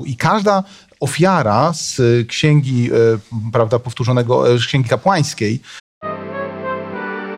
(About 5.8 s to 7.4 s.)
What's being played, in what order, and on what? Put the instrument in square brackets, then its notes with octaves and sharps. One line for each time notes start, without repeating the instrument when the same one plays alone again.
[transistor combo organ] G2 E3 A3 C4 [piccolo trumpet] D#5
[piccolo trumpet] C#5
C5
[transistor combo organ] G3 A#3 D4 F#4 A4 [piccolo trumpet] B4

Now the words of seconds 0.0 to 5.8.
I każda ofiara z e, księgi, e, prawda, powtórzonego, e, z księgi kapłańskiej